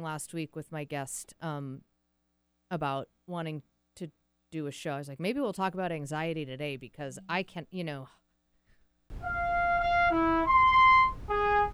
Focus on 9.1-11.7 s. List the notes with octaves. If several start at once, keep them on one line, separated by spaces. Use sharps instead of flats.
F5
F5
E4
C6
G#4